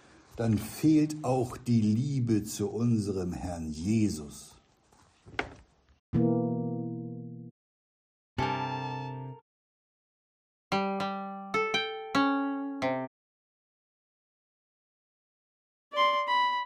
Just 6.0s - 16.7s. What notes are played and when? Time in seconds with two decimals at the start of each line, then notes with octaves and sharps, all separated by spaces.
6.13 B2 E3 A#3
8.38 G2 C3 G4 A4 A#4 G#5 A5
10.72 G3
11.00 G3
11.54 A4
11.74 G5
12.15 C#4
12.82 C3
15.93 D5 C6
16.27 B5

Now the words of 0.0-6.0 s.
dann fehlt auch die Liebe zu unserem Herrn Jesus.